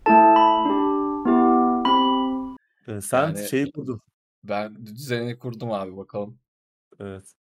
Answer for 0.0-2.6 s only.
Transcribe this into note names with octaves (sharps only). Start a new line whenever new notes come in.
A3 E4 A4 A5
B5
D4 G4
B3 E4 G4
C4 G4 B5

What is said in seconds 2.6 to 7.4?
E, sen Yani- şey kurdun. Ben düzenini kurdum abi bakalım. Evet.